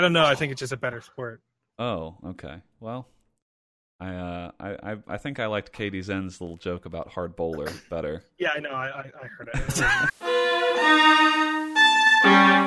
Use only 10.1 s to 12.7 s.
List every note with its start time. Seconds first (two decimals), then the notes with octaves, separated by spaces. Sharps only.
10.21 F4 B4
10.77 D#4 A#5
11.76 A5
12.22 G3 C#4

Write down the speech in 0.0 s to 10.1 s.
don't know. I think it's just a better sport. Oh, okay. Well, I uh, I, I I think I liked KD Zen's little joke about hard bowler better. Yeah, I know. I I, I heard it. It